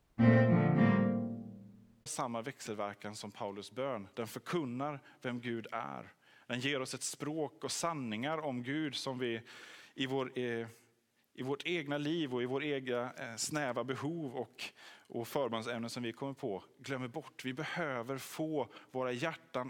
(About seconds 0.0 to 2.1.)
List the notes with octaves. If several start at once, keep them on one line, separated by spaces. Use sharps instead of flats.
A#2 A3 C4
D3 F3 A3
A2 G3 A#3 C4